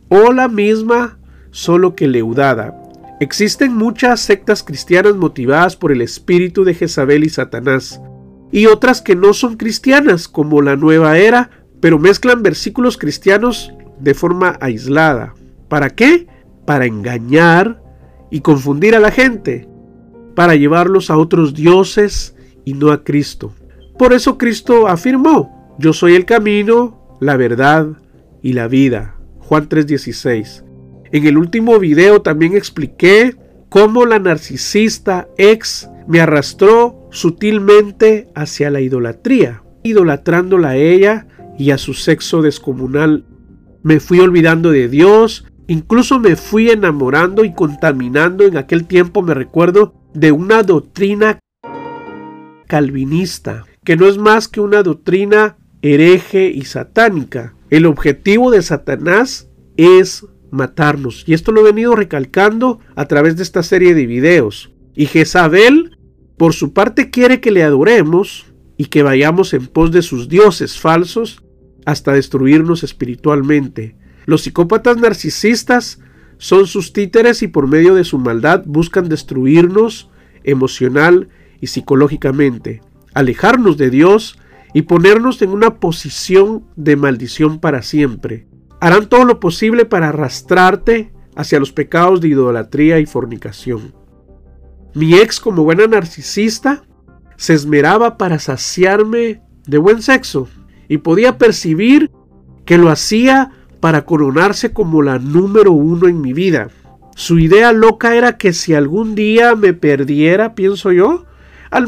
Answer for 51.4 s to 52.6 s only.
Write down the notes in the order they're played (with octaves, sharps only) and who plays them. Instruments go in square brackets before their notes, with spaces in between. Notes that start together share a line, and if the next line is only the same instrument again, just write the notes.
[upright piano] D#2 C#3 A#3 C#4 A#4 A#5
A#4 A#5
A#4 A#5
A#4 A#5
C#3 G#3 D#4 A#4 A#5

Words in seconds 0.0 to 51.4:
o la misma, solo que leudada. Existen muchas sectas cristianas motivadas por el espíritu de Jezabel y Satanás, y otras que no son cristianas, como la nueva era, pero mezclan versículos cristianos de forma aislada. ¿Para qué? Para engañar y confundir a la gente, para llevarlos a otros dioses y no a Cristo. Por eso Cristo afirmó, yo soy el camino, la verdad y la vida. Juan 3:16. En el último video también expliqué cómo la narcisista ex me arrastró sutilmente hacia la idolatría, idolatrándola a ella y a su sexo descomunal. Me fui olvidando de Dios, incluso me fui enamorando y contaminando en aquel tiempo, me recuerdo, de una doctrina